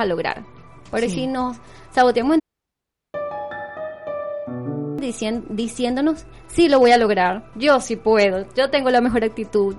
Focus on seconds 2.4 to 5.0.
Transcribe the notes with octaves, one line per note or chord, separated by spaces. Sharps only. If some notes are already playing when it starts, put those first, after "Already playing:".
D5
G#5
A6
D#5
D5
B2
D3